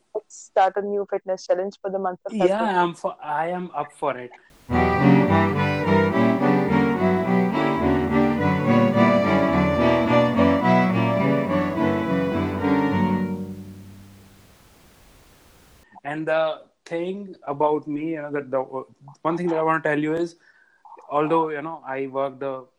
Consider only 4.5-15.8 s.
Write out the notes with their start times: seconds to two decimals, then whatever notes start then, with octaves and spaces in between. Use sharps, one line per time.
4.71 E2 B2 F#3 B3 G4
4.99 C#3 F#3 A#3 D4
5.27 G2 E3 A#3 G4
5.55 G2 D3 G3 B4
5.84 G2 E3 G3 A#4
6.12 A#2 G3 C#4 E4 G4
6.39 C#3 F#3 B3 D4 G4
6.68 E2 D3 G3 A#3 C#4 A#4
6.96 G2 F#3 B3 E4 F#4
7.24 B2 F#3 B3 G4
7.52 D3 A#3 C#4 E4 G4
7.80 E2 D3 A#3 C#4 F#4
8.09 D3 A#3 D4 G4
8.37 F#2 D3 F#3 B4
8.65 A#2 G3 B3 C#5
8.93 A#2 G3 B3 E4 D5
9.22 F#2 D3 G3 C#4 E4
9.50 E2 D3 F#3 D5
9.78 B2 A#3 C#4 E4
10.06 B2 A#3 D4 D5
10.34 F#2 E3 A#3 C#4 D5
10.63 B2 F#3 B3 E4 E5
10.91 A#2 A#3 C#4 E4 D5
11.20 C#3 E3 G3 A#3
11.47 F#2 E3 B3 D4 C#5
11.75 G2 D3 A#3 C#4 E4 B4
12.05 F#2 C#3 E3
12.32 F#2 D3 G3 B3 E4
12.60 D3 G3 C#4 A#4
12.89 G2 F#3 A#3